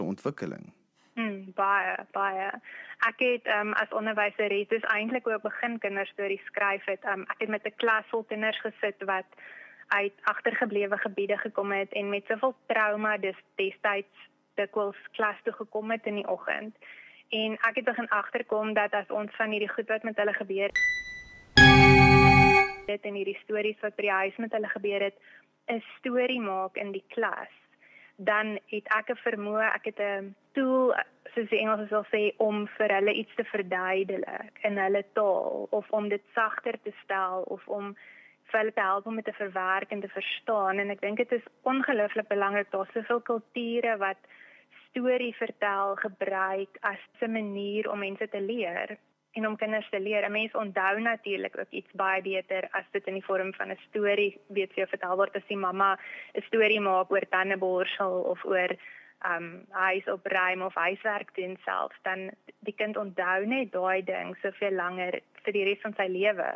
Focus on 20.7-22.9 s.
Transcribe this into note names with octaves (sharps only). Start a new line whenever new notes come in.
B6
F#1 C3 G4 G#5 G#6 C#7